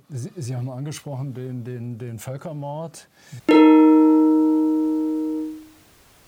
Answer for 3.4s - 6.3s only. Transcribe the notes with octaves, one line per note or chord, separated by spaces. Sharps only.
D#4 A#4